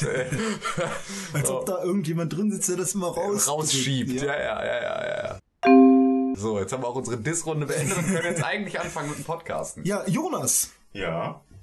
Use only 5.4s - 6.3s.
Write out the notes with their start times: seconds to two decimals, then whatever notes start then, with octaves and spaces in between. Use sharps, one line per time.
5.63 C4 G4 F5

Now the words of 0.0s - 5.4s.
Äh, Als ob da irgendjemand drin sitzt, der das immer raus rausschiebt. Ja. Ja, ja, ja, ja, ja.